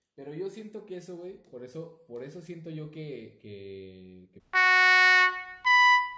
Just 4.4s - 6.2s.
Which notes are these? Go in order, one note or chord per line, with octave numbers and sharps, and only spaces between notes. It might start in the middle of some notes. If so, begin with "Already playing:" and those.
F#4
B5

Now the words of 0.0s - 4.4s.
Pero yo siento que eso, güey, por eso, por eso siento yo que, que, que,